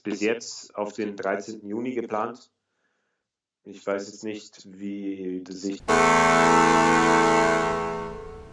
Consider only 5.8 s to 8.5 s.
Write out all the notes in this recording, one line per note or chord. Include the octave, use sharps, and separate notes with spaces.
E2 A3